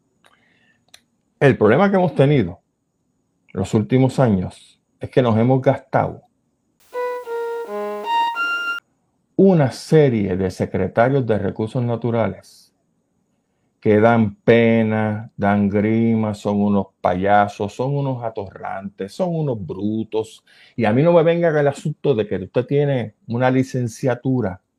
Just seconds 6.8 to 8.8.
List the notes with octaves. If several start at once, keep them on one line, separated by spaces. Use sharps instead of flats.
B4
A#4
G#3
A#5
F6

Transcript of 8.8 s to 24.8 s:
una serie de secretarios de recursos naturales que dan pena, dan grima, son unos payasos, son unos atorrantes, son unos brutos. Y a mí no me venga el asunto de que usted tiene una licenciatura